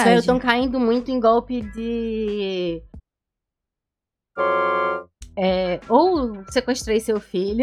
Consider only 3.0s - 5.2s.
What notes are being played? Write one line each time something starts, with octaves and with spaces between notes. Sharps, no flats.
F2 F#3 C#5 C6 D6 F6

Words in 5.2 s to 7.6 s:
é, ou sequestrei seu filho.